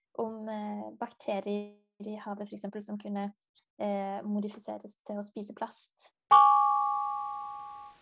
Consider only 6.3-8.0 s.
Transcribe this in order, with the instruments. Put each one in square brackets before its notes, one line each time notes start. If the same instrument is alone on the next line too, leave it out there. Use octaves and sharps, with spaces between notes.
[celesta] G#5 C#6 D6